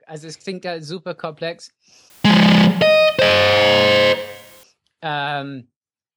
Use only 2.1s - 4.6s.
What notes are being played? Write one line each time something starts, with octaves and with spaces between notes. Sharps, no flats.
F3 G#3
D#5
C5 D#5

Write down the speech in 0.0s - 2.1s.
Also es klingt halt super komplex.